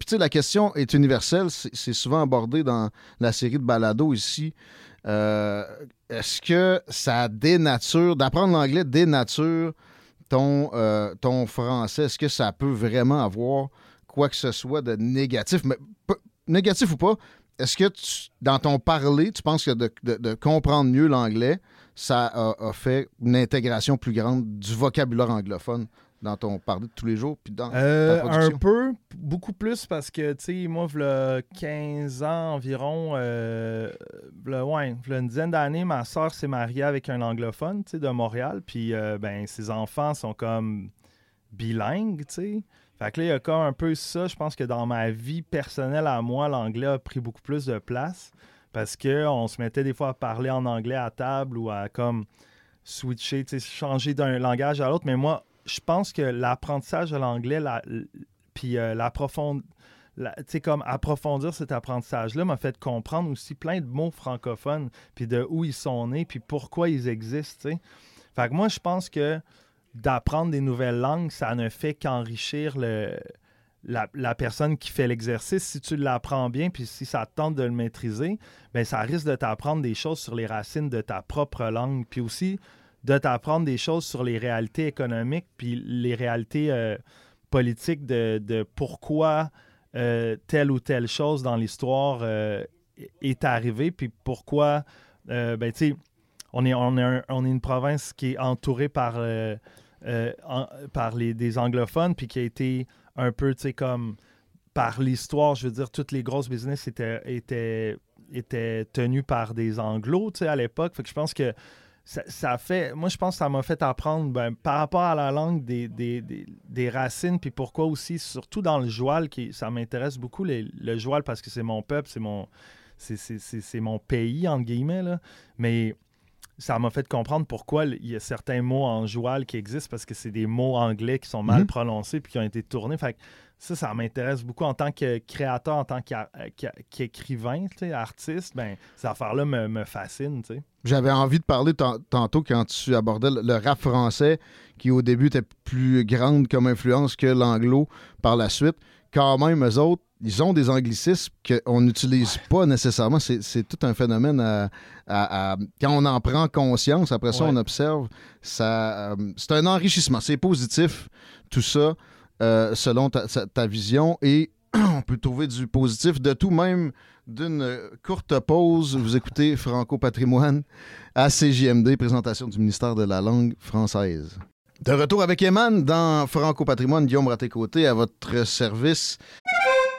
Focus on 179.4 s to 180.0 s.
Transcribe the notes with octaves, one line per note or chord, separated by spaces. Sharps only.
F#5
F5
G5
C5